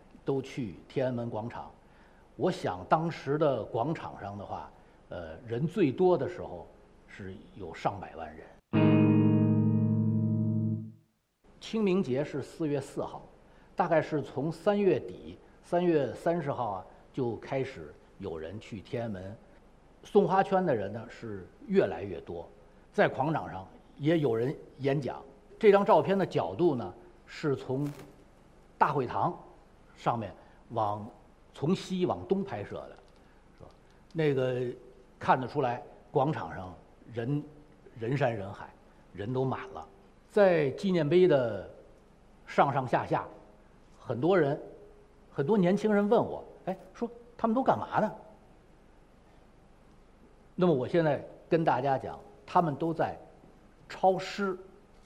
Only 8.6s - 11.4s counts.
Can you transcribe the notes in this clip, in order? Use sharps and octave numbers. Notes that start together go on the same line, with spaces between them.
A2 D#3 G#3 D#4